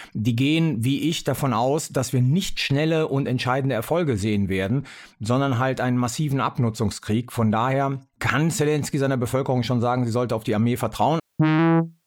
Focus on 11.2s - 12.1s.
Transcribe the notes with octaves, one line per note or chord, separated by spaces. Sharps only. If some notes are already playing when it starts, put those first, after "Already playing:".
D#3
E3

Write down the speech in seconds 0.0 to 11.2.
die gehen, wie ich, davon aus, dass wir nicht schnelle und entscheidende Erfolge sehen werden, sondern halt einen massiven Abnutzungskrieg. Von daher kann Zelensky seiner Bevölkerung schon sagen, sie sollte auf die Armee vertrauen.